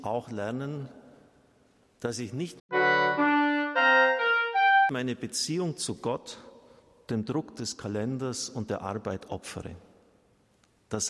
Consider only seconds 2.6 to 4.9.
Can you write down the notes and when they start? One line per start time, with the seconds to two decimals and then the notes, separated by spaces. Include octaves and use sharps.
2.72 D3 F#3 F#4 B4
3.18 D4
3.76 C4 C5 F5 A#5
4.19 A#4
4.54 G5